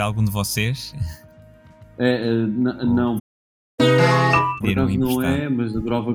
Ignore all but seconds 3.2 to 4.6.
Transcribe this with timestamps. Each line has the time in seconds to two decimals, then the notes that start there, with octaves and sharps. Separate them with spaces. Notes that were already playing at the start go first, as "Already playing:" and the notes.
3.80 C3 D#4 B4
3.98 E3 G#3
4.10 C#6
4.33 B5 D6 E7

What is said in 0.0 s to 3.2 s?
algum de vocês? É, é não,